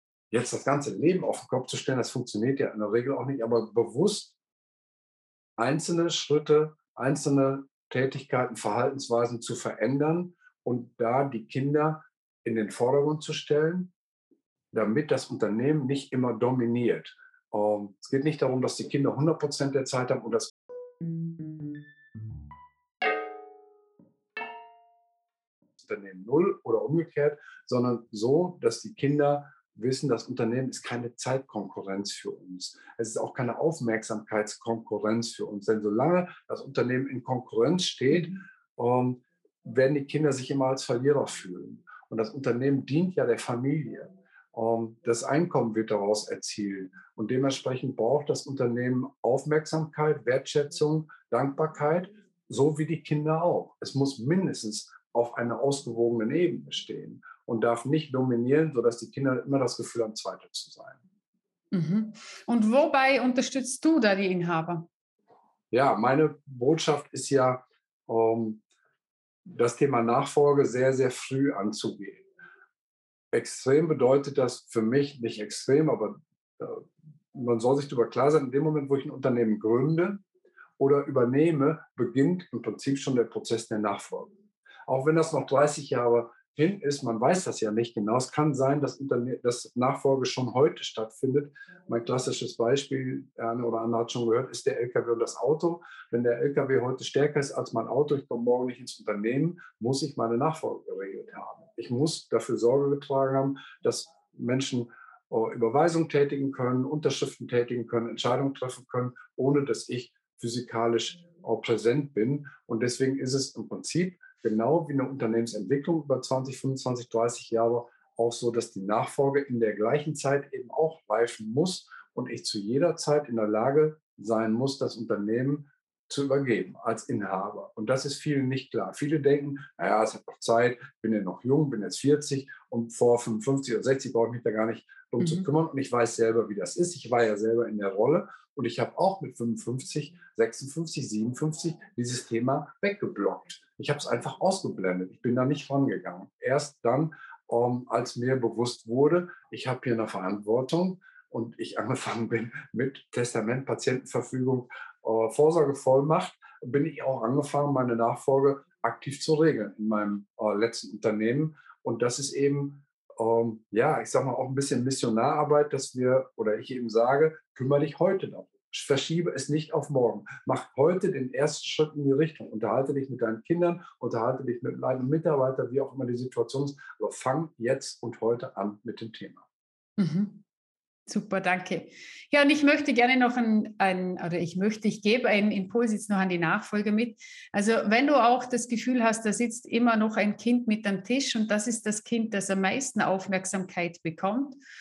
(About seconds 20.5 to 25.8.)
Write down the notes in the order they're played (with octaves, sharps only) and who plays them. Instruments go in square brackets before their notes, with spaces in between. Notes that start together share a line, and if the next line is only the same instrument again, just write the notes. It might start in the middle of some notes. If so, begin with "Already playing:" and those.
[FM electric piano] B4
E3
D#3
D3
A6
A2
D2
B5
[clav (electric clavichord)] D#4 C5 C#5 [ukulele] G#4 A4 F#5
[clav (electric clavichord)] A4 [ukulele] F5 A#5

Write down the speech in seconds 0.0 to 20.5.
jetzt das ganze Leben auf den Kopf zu stellen, das funktioniert ja in der Regel auch nicht, aber bewusst einzelne Schritte, einzelne Tätigkeiten, Verhaltensweisen zu verändern und da die Kinder in den Vordergrund zu stellen, damit das Unternehmen nicht immer dominiert. Ähm, es geht nicht darum, dass die Kinder 100 Prozent der Zeit haben und das